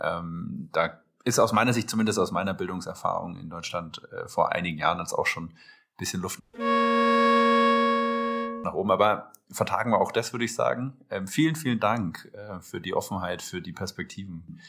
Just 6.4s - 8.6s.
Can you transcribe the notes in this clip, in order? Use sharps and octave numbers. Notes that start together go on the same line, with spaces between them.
A#3 C#5